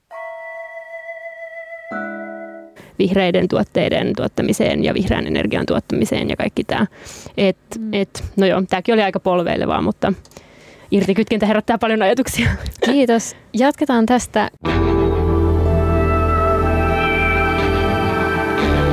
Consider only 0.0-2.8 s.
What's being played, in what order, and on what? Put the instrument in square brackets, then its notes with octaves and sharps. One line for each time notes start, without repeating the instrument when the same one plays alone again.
[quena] E5 [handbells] F5 A#5 C#6
[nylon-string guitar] G#3 D4 E4 [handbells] F#5 E6 F#6